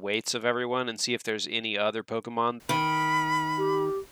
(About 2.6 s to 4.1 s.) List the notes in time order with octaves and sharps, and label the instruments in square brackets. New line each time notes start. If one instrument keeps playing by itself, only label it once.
[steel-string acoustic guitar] D#3 [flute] B5
[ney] G4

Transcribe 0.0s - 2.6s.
weights of everyone and see if there's any other Pokemon